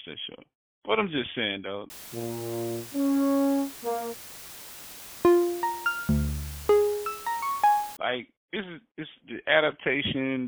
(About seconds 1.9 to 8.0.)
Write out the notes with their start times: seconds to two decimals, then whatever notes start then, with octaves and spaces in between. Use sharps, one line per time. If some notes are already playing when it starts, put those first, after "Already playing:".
2.13 A#2
2.94 C#4
3.83 A#3
5.25 F4
5.63 A#5
5.86 F6
6.09 D2
6.69 G#4
7.06 E6
7.26 A#5
7.42 C#6
7.64 G#5